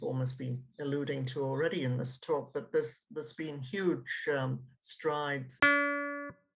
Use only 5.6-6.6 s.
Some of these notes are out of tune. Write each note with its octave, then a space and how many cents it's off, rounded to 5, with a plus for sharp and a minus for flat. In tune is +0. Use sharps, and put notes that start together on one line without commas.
D4 -45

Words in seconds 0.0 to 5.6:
almost been alluding to already in this talk. But there's there's been huge um, strides